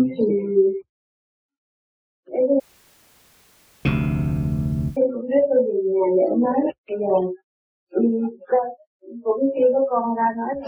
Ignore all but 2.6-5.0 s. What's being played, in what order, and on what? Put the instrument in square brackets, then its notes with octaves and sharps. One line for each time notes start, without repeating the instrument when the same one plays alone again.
[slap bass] F1 D2 C3